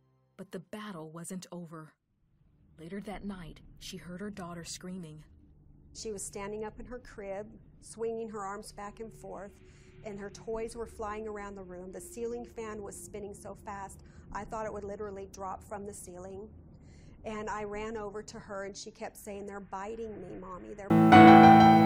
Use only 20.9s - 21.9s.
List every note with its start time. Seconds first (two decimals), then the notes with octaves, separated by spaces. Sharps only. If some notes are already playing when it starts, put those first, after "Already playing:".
Already playing: A2 E3
21.12 A2 E3 F#5
21.27 G5
21.43 G5
21.60 G5